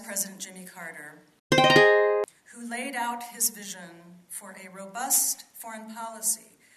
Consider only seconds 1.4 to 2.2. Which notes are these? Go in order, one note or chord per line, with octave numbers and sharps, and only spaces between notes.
C5
G5
D#5
A#5
G#4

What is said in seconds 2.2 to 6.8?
who laid out his vision for a robust foreign policy